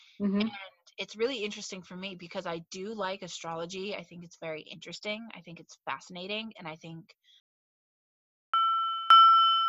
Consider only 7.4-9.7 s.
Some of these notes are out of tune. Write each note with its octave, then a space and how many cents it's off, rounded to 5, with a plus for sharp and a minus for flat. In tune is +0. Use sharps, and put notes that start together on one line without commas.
E6 +30
E6 +30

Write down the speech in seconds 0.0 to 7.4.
Mhm. and it's really interesting for me because I do like astrology. I think it's very interesting. I think it's fascinating, and I think